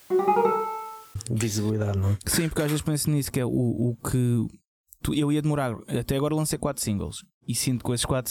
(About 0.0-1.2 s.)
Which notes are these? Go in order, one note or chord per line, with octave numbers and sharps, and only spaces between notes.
F#4
G4
G#4
A#4
A4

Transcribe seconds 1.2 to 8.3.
visibilidade, não é? Sim, porque às vezes penso nisso, que é o, o que. Tu, eu ia demorar, até agora lancei 4 singles e sinto que com esses 4